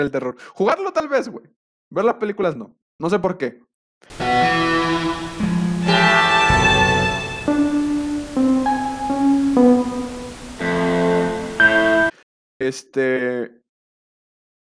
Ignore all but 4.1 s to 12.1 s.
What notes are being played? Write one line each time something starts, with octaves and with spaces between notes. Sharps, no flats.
B3 F#4
E3
F3 G#3
A2 E3 G4 A5
F#1 B1 C3
D4
C4
G#5
C#4
B3
F2 A3
A2 E4 G6